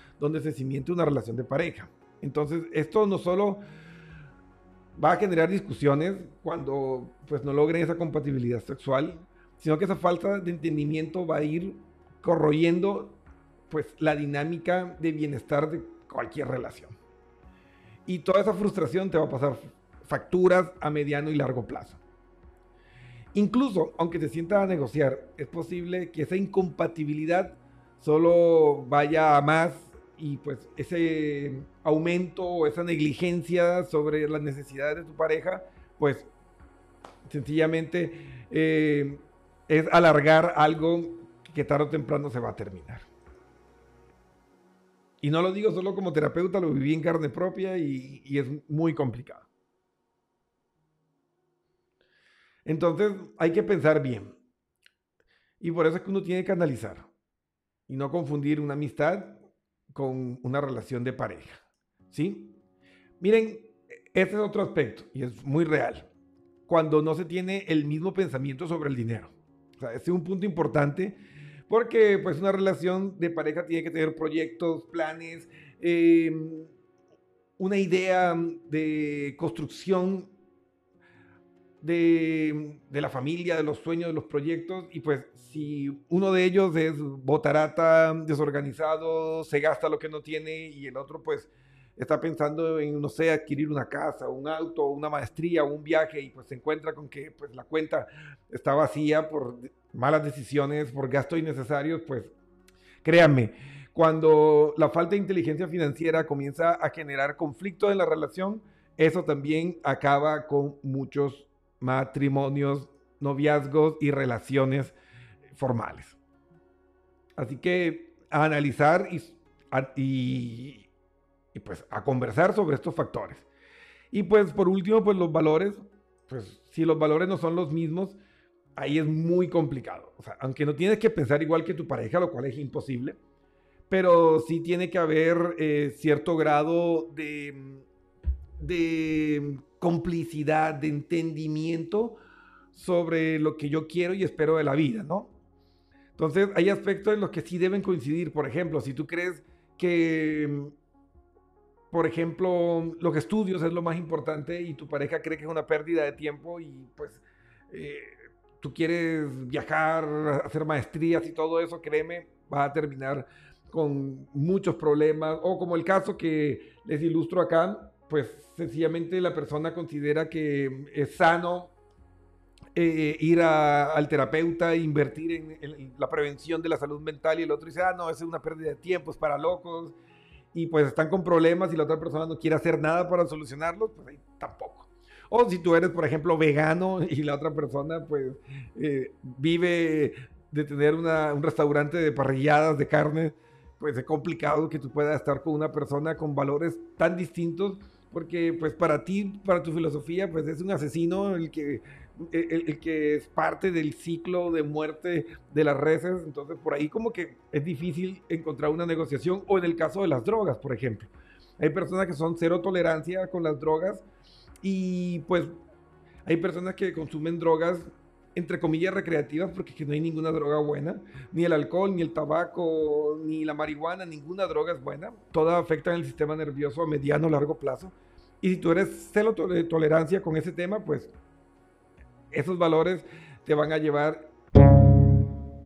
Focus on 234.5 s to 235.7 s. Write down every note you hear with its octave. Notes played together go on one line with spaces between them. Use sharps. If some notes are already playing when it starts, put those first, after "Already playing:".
D2 G#2 C#3